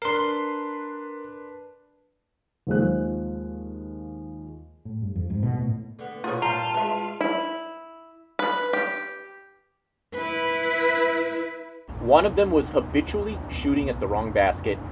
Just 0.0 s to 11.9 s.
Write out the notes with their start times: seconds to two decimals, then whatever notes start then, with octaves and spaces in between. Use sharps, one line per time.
0.02 D4 A#4 B4 C6 C7
2.67 D#2 F3 G#3 F#6
4.85 A2
5.02 G2
5.16 F2
5.30 G#2
5.43 B2
5.58 A2
5.99 D3 B3
6.24 B2 A#3 F4 G#4 C#5
6.42 G2 A#2 G3 F4 A5 A#5
6.74 G#3 B4 E5
7.21 E4
8.39 B4
8.73 G4
10.14 E4 B4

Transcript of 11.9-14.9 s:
One of them was habitually shooting at the wrong basket